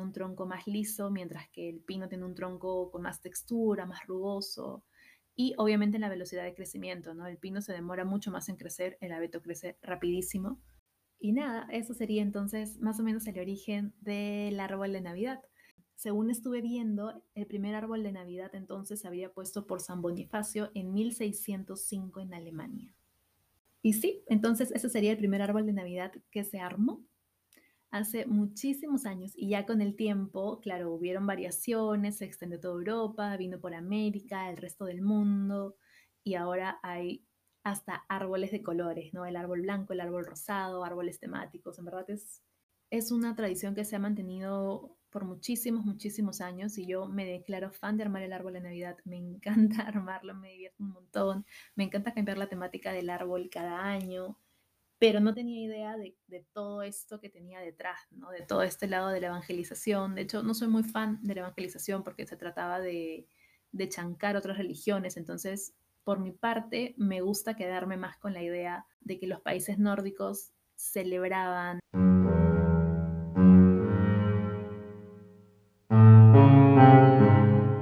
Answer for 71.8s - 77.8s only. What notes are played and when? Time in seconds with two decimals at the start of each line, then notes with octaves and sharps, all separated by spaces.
71.94 F#2
72.23 E2
73.36 F#2
73.78 G#2
75.91 A2
76.34 C#3
76.76 C3
77.19 G#2